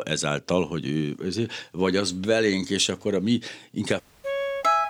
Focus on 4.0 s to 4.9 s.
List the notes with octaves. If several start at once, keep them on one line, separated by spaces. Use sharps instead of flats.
C#5
E5 G#5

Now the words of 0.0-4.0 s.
ezáltal, hogy ő, vagy az belénk, és akkor a mi inkább